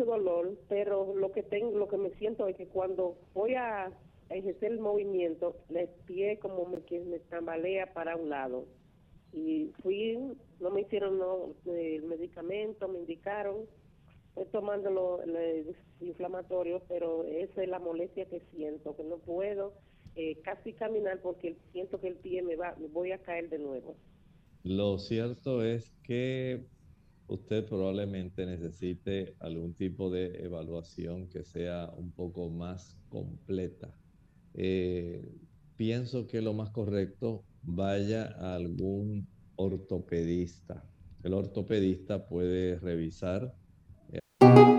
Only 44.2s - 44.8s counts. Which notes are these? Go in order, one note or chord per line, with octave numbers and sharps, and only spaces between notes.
B2 G4
G#4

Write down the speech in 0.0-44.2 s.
dolor, pero lo que tengo, lo que me siento es que cuando voy a ejercer el movimiento, el pie como me, que me tambalea para un lado. Y fui, no me hicieron no, el medicamento, me indicaron estoy tomando los inflamatorios, pero esa es la molestia que siento, que no puedo eh, casi caminar porque siento que el pie me va, me voy a caer de nuevo. Lo cierto es que usted probablemente necesite algún tipo de evaluación que sea un poco más completa. Eh, pienso que lo más correcto vaya a algún ortopedista. El ortopedista puede revisar eh,